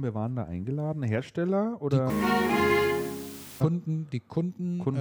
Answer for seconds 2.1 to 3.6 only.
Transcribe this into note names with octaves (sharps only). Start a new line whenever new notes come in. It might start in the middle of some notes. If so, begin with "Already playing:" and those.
Already playing: D#2 D#3 G#3
F#4 A#4
F2 C#3 G#3 F4 G#4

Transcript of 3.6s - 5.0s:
Kunden, die Kunden, Kunden.